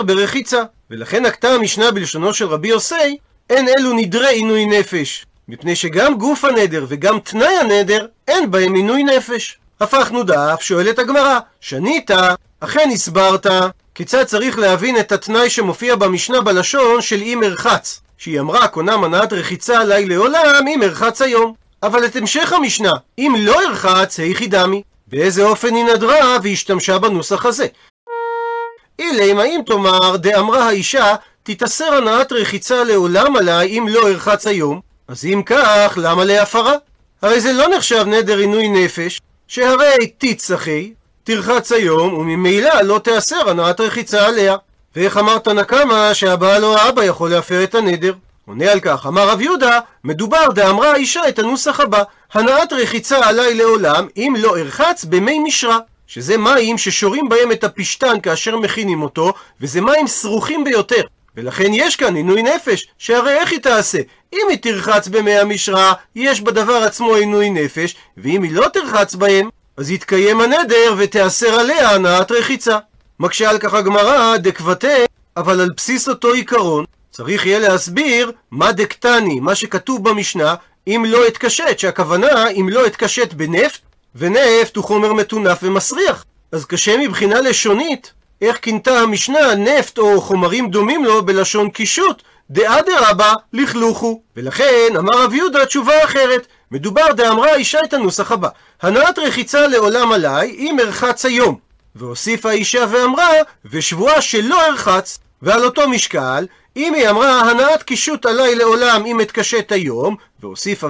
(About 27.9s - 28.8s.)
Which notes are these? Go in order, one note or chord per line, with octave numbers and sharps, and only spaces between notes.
A#4